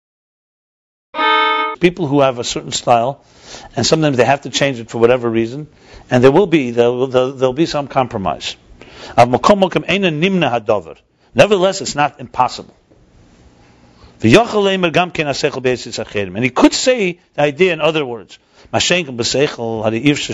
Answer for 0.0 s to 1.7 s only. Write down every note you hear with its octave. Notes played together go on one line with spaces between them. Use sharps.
D#4 A4